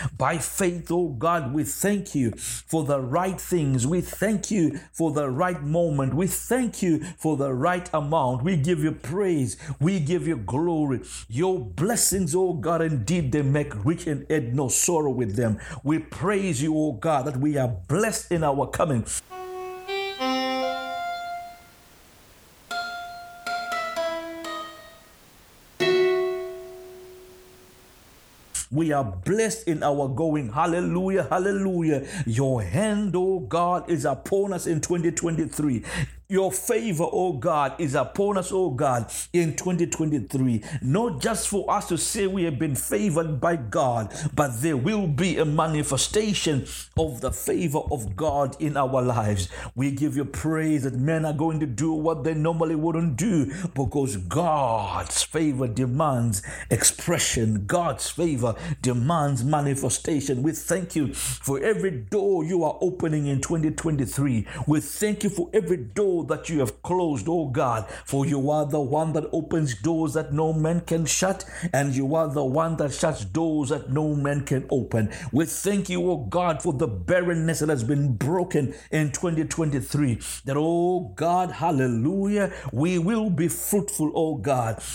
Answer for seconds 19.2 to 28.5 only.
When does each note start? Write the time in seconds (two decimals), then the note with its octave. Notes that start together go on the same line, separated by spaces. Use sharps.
19.31 F#4
19.88 G4
20.20 C4
20.62 F5
22.71 F5
23.46 F5
23.72 E5
23.96 E4
24.44 D#5
25.80 F#4 E5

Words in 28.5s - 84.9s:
We are blessed in our going. Hallelujah. Hallelujah. Your hand, oh God, is upon us in 2023. Your favor, oh God, is upon us, oh God, in 2023. Not just for us to say we have been favored by God, but there will be a manifestation of the favor of God in our lives. We give you praise that men are going to do what they normally wouldn't do because God's favor demands expression, God's favor demands manifestation. We thank you for every door you are opening in 2023. We thank you for every door that you have closed, oh God, for you are the one that opens doors that no man can shut, and you are the one that shuts doors that no man can open. We thank you, oh God, for the barrenness that has been broken in 2023. That, oh God, hallelujah, we will be fruitful, O God.